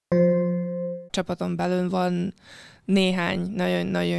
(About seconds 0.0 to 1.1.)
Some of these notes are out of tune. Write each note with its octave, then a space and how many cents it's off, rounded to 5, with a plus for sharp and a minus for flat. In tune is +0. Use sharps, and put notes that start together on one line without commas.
F3 +25 C5 +0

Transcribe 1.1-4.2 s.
csapaton belül van néhány nagyon-nagyon